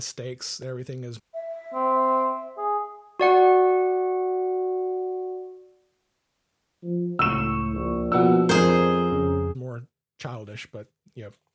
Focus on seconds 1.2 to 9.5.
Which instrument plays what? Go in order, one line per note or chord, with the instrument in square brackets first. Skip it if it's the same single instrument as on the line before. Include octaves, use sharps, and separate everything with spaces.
[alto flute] E5
[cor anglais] C4
G#4
[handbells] F#4 D5 F#5
[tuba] F3
[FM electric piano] C#2 C#6 [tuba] A2 [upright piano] E6 E7
[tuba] A#1
[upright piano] B2 F#5 E6 [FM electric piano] F3 B3 D4
[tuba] F2 [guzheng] G#4 C5 [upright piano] A#4
[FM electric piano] F2 [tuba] C#3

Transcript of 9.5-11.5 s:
more childish, but you know